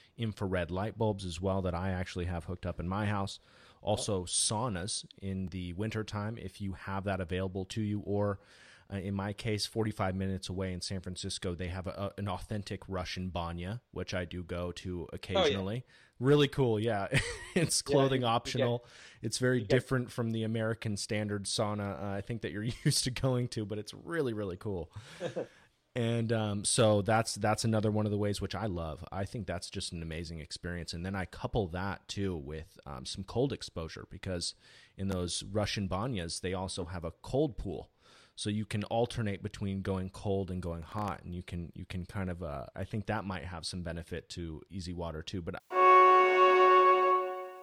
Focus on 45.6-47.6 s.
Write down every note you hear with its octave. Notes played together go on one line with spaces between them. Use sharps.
F#4 C#5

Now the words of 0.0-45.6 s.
infrared light bulbs as well that I actually have hooked up in my house. Also, saunas in the wintertime if you have that available to you, or uh, in my case, 45 minutes away in San Francisco, they have a, an authentic Russian banya, which I do go to occasionally. Oh, yeah. Really cool. Yeah. it's clothing yeah, optional. It's very different get, from the American standard sauna, uh, I think, that you're used to going to, but it's really, really cool. and um, so that's that's another one of the ways which I love. I think that's just an amazing experience. And then I couple that too with um, some cold exposure because in those Russian banyas they also have a cold pool, so you can alternate between going cold and going hot and you can you can kind of uh, i think that might have some benefit to EZ Water too but